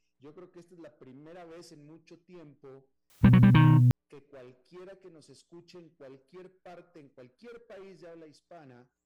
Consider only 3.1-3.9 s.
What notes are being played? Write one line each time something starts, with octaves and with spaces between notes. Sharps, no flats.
B2 G3
F#3
G3
D#3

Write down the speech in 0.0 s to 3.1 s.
yo creo que esta es la primera vez en mucho tiempo